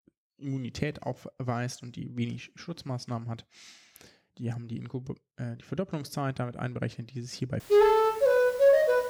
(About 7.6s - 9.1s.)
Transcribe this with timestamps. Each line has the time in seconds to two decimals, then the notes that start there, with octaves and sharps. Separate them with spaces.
7.70 G#4
7.80 A4
8.21 C#5
8.26 B4
8.59 C#5
8.72 D#5
8.87 B4